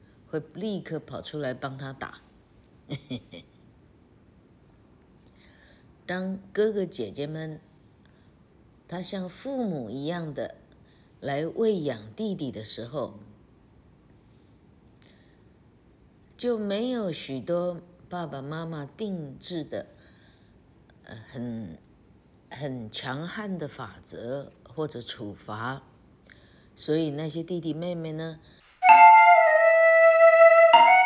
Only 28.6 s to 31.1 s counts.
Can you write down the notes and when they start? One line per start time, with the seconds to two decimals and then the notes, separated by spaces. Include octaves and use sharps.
28.82 F#5
28.88 F5 A5
29.35 E5
29.47 D#5
29.58 E5
30.73 F5 A#5
30.87 F#5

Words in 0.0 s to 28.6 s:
会立刻跑出来帮他打。当哥哥姐姐们。他像父母一样的来喂养弟弟的时候，就没有许多爸爸妈妈定制的呃很很强悍的法则或者处罚，所以那些弟弟妹妹呢，